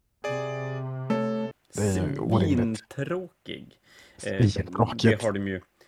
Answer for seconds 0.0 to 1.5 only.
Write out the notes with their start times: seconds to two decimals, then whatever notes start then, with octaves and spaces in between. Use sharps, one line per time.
0.24 C3 G#4 D5
1.10 A3 A4 C#5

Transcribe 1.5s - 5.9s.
Ja. Det är ju orimligt. Svintråkig. Eh, det har de ju